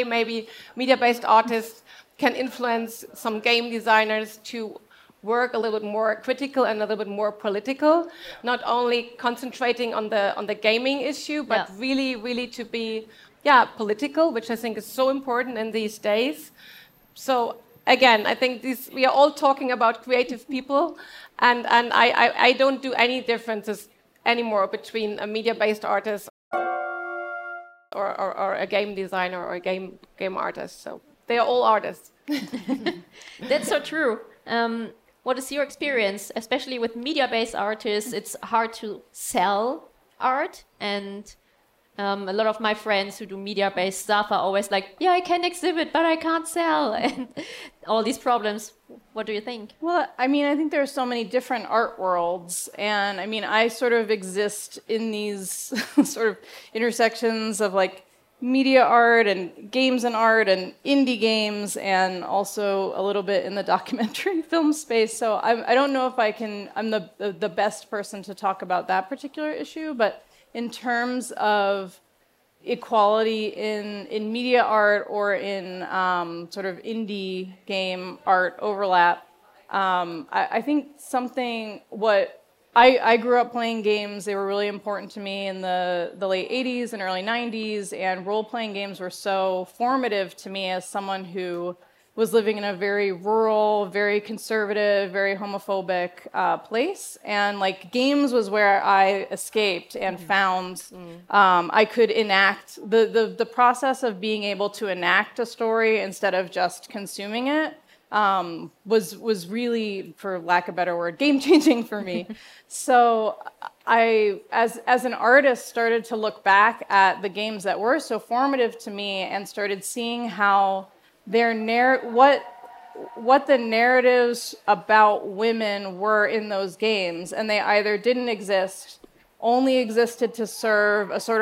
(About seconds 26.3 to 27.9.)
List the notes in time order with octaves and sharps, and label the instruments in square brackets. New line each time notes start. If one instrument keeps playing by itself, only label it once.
[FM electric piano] F4 D5 C#6 [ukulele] C5 F#5 [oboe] F5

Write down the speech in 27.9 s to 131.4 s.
or, or, or, a game designer or a game, game artist. So they are all artists. That's so true. Um, what is your experience, especially with media-based artists? It's hard to sell art and um, a lot of my friends who do media based stuff are always like, yeah, I can exhibit, but I can't sell. And all these problems. What do you think? Well, I mean, I think there are so many different art worlds. And I mean, I sort of exist in these sort of intersections of like media art and games and art and indie games and also a little bit in the documentary film space. So I'm, I do not know if I can, I'm the, the best person to talk about that particular issue, but in terms of equality in, in media art or in um, sort of indie game art overlap. Um, I, I, think something what I, I, grew up playing games, they were really important to me in the, the late 80s and early 90s, and role playing games were so formative to me as someone who was living in a very rural, very conservative, very homophobic uh, place, and like games was where I escaped and mm. found mm. Um, I could enact the, the the process of being able to enact a story instead of just consuming it um, was was really, for lack of a better word, game changing for me. so I, as as an artist, started to look back at the games that were so formative to me, and started seeing how their narr- what what the narratives about women were in those games, and they either didn't exist, only existed to serve a sort